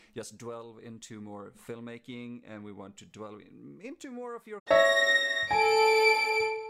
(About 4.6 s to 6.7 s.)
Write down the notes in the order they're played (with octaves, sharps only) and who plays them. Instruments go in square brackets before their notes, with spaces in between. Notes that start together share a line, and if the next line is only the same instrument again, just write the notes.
[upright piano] C#5 E5 [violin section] A#6
[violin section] A4 D7 [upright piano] G#5